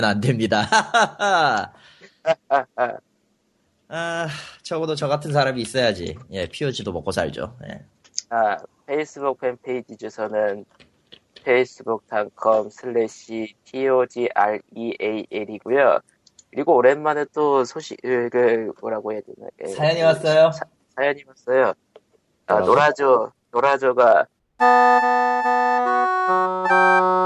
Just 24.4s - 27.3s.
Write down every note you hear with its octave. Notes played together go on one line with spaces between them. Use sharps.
B3 A5
B3
B3
F#4
F#3
A5
F#3 G5